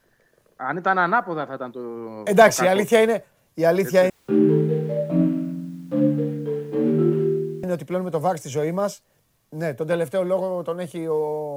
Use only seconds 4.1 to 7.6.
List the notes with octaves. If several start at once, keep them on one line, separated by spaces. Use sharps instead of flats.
D#3 A3 D#4 G4
A4
A#4
D5
F3 C4 D#4
D3 A3 D4 C5
A#4
A4
D#3 A#3 D#4 A4
G4
F4
G4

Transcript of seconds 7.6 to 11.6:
είναι ότι πλέον με το Βαρ στη ζωή μας, ναι, τον τελευταίο λόγο τον έχει ο,